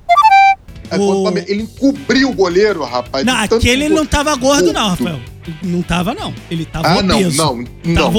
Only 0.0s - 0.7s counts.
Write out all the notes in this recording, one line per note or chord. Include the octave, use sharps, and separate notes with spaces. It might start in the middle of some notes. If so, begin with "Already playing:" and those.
F5
D6
A5
G5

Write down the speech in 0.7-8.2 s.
É o. Ele encobriu o goleiro, rapaz. Não, aquele ele não tava gordo, não. Rafael. Não tava, não. Ele tava Ah, não, obeso. não, não.